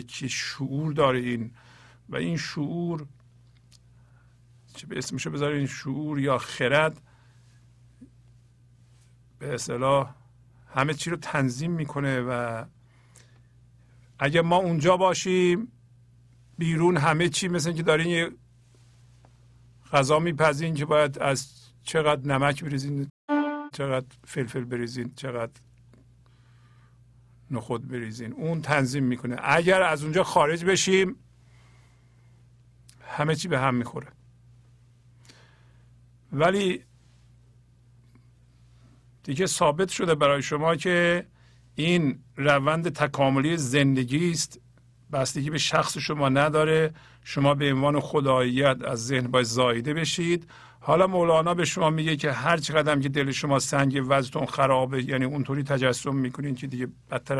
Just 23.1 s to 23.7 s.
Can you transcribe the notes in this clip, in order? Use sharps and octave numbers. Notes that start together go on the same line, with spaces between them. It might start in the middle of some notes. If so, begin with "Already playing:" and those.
D4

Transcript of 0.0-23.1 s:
که شعور داره این و این شعور چه به اسمشو بذارین شعور یا خرد به اصطلاح همه چی رو تنظیم می‌کنه و اگه ما اونجا باشیم بیرون همه چی مثل که دارین یه غذا میپزین که باید از چقدر نمک بریزین